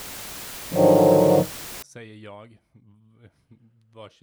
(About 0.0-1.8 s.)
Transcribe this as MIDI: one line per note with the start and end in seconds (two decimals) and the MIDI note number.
0.73 1.40 44
0.73 1.40 50
0.73 1.40 51
0.73 1.40 53
0.73 1.40 54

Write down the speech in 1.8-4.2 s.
säger jag, vars